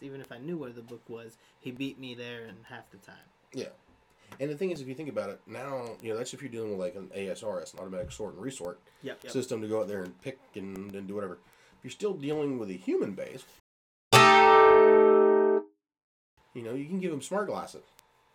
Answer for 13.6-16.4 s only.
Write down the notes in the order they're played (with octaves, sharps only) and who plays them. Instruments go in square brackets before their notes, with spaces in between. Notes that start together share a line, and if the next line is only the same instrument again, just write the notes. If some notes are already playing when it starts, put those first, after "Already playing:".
[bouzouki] A3 D#4 G4 A4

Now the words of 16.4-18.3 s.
you know, you can give them smart glasses.